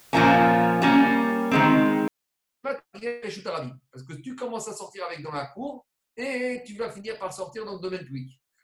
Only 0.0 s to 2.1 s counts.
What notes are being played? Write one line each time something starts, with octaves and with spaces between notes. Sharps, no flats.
A#2 F3 A#3 C#4
G3 A#3 C#4
D#3 G#3 C4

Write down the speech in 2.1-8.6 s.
Pas parce que tu commences à sortir avec dans la cour et tu vas finir par sortir dans le domaine public.